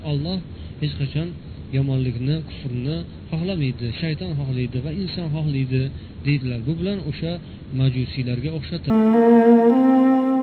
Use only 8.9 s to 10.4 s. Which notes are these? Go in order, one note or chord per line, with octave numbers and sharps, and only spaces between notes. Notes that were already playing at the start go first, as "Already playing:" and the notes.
Already playing: A3
A#3
C4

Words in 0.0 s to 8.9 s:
Olloh hech qachon yomonlikni kufrni xohlamaydi. Shayton xohlaydi va inson xohlaydi deydilar. Bu bilan o'sha majusiylarga